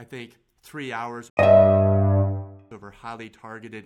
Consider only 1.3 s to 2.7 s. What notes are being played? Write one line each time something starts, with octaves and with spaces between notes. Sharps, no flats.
G2 D#5 E5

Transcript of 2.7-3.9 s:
over highly targeted,